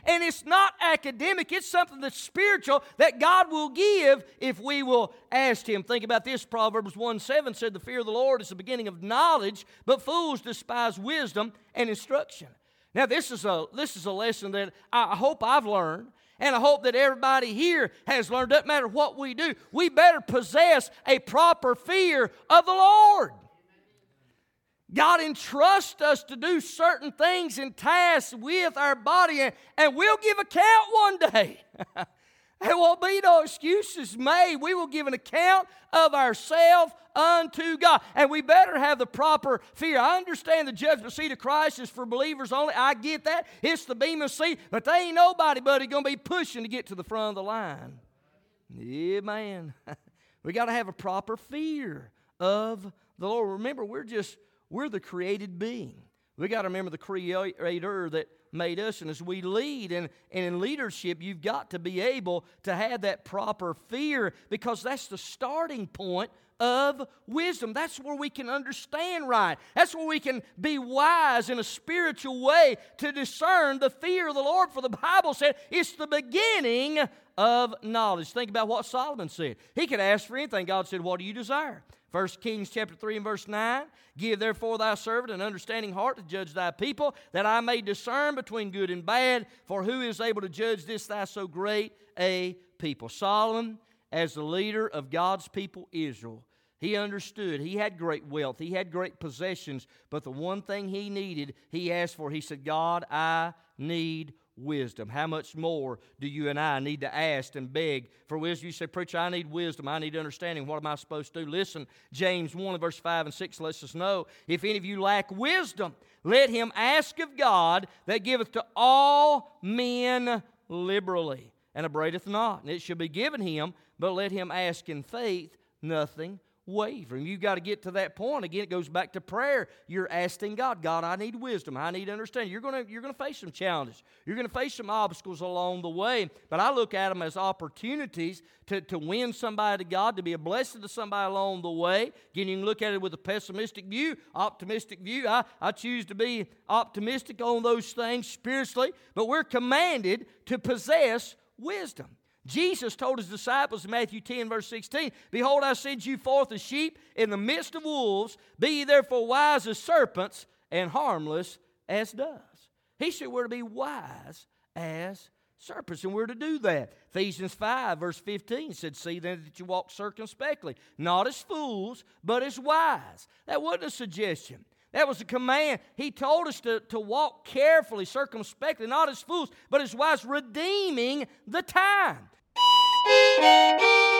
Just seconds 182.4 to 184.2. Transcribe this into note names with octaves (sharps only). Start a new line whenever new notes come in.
B5
G#4 C5
D#4 F#5
G4 A#4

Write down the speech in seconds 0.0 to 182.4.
And it's not academic, it's something that's spiritual that God will give if we will ask Him. Think about this Proverbs 1 7 said, The fear of the Lord is the beginning of knowledge, but fools despise wisdom and instruction. Now, this is a, this is a lesson that I hope I've learned. And I hope that everybody here has learned, doesn't matter what we do, we better possess a proper fear of the Lord. God entrusts us to do certain things and tasks with our body, and, and we'll give account one day. There won't be no excuses made. We will give an account of ourselves unto God. And we better have the proper fear. I understand the judgment seat of Christ is for believers only. I get that. It's the Bema seat. But there ain't nobody buddy to be pushing to get to the front of the line. Yeah, man. we got to have a proper fear of the Lord. Remember, we're just, we're the created being. We got to remember the creator that made us. And as we lead and, and in leadership, you've got to be able to have that proper fear because that's the starting point of wisdom. That's where we can understand right. That's where we can be wise in a spiritual way to discern the fear of the Lord. For the Bible said it's the beginning of knowledge. Think about what Solomon said. He could ask for anything. God said, What do you desire? 1 Kings chapter 3 and verse 9 Give therefore thy servant an understanding heart to judge thy people, that I may discern between good and bad. For who is able to judge this thy so great a people? Solomon, as the leader of God's people Israel, he understood. He had great wealth. He had great possessions. But the one thing he needed, he asked for. He said, God, I need wisdom. How much more do you and I need to ask and beg for wisdom? You say, Preacher, I need wisdom. I need understanding. What am I supposed to do? Listen, James 1, verse 5 and 6 lets us know if any of you lack wisdom, let him ask of God that giveth to all men liberally and upbraideth not. And it shall be given him, but let him ask in faith, nothing wavering. You've got to get to that point. Again, it goes back to prayer. You're asking God, God, I need wisdom. I need understanding. You're going to, you're going to face some challenges. You're going to face some obstacles along the way. But I look at them as opportunities to, to win somebody to God, to be a blessing to somebody along the way. Again, you can look at it with a pessimistic view, optimistic view. I, I choose to be optimistic on those things spiritually. But we're commanded to possess wisdom. Jesus told his disciples in Matthew 10, verse 16, Behold, I send you forth as sheep in the midst of wolves. Be ye therefore wise as serpents and harmless as doves. He said we're to be wise as serpents, and we're to do that. Ephesians 5, verse 15 said, See then that you walk circumspectly, not as fools, but as wise. That wasn't a suggestion. That was a command. He told us to, to walk carefully, circumspectly, not as fools, but as wise, redeeming the time.